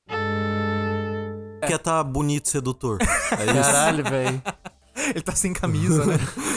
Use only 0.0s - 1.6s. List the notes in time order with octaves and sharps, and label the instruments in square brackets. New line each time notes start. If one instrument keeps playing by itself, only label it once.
[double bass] G2 G#3 [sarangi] A4